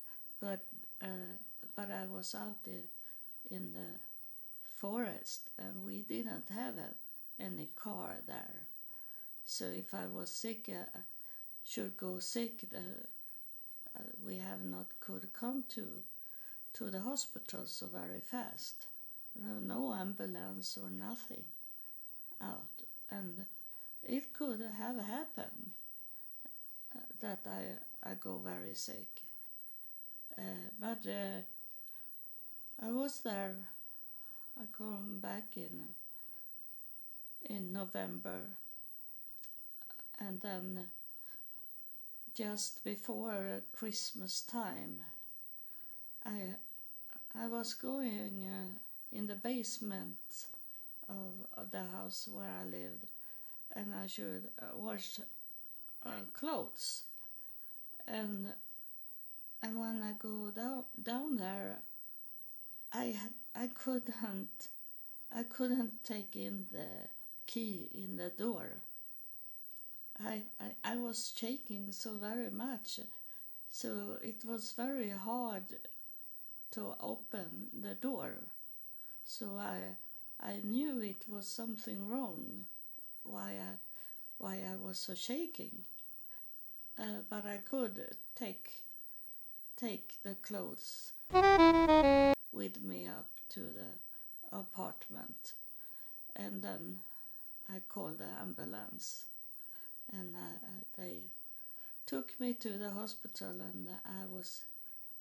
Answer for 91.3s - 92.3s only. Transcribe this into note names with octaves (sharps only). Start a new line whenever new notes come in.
F#4
G4
E4
E4
D#4
C#4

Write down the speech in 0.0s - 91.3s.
but uh, but I was out in, in the forest and we didn't have a, any car there. So if I was sick, uh, should go sick, uh, we have not could come to to the hospital so very fast. No, no ambulance or nothing out, and it could have happened that I I go very sick. Uh, but uh, I was there. I come back in in November, and then just before Christmas time, I I was going uh, in the basement of, of the house where I lived, and I should uh, wash uh, clothes, and and when I go down down there, I I couldn't I couldn't take in the key in the door. I, I, I was shaking so very much, so it was very hard to open the door. So I I knew it was something wrong, why I why I was so shaking. Uh, but I could take take the clothes